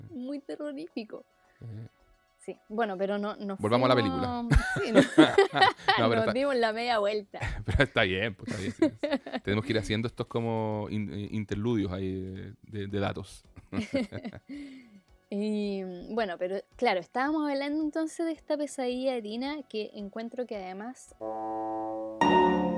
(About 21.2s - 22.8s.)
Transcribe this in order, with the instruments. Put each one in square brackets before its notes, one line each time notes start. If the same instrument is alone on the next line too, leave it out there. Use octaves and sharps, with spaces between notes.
[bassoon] A2
[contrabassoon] D2 [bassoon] F3 [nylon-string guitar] F#3 C#4 [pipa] A#5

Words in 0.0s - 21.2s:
Muy terrorífico. Eh, Sí, bueno, pero no nos Volvamos a la Sí, no- No, nos está, dimos la media vuelta. pero está bien, pues está bien. sí. Tenemos que ir haciendo estos como in- eh, interludios ahí de, datos. Y bueno, pero claro, estábamos hablando entonces de esta pesadilla de Tina que encuentro que además